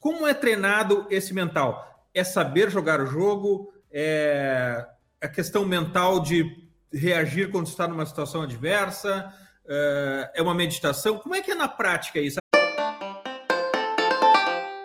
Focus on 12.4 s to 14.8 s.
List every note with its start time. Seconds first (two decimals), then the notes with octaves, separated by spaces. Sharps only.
12.53 F3 D5
12.78 A3 D4
13.01 G3
13.25 C4
13.50 F3 C5
13.74 C4 A4
13.98 F3 A4
14.11 C5
14.22 C4 A4
14.34 G4
14.47 F3